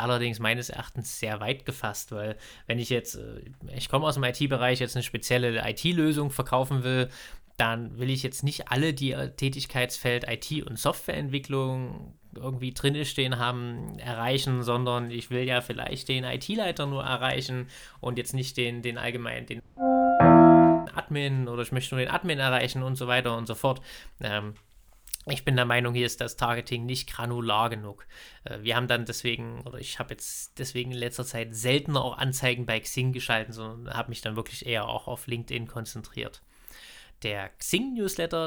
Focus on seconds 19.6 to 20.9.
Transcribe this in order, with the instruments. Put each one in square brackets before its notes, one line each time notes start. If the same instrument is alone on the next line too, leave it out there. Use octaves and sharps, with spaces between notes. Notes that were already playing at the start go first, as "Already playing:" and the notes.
[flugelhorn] C4 [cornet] F5
[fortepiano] E2 [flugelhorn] E4